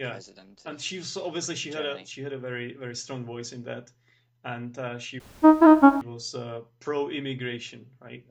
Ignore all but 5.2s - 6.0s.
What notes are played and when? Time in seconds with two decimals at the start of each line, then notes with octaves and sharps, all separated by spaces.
5.44 D#4
5.62 E4
5.66 D#4
5.83 C#4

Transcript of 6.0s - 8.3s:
was uh, pro immigration right